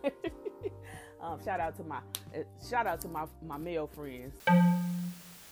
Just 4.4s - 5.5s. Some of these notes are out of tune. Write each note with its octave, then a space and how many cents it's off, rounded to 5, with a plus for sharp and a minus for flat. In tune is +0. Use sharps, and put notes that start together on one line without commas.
F3 +15